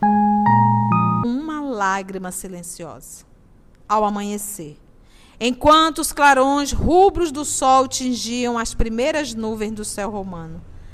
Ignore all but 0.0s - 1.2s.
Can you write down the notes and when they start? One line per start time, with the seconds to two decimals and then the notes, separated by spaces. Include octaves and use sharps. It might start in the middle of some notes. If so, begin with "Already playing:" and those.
0.02 G#3 G#5
0.46 A#2 A#5
0.91 F3 D#6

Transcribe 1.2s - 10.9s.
uma lágrima silenciosa. Ao amanhecer, enquanto os clarões rubros do sol tingiam as primeiras nuvens do céu romano,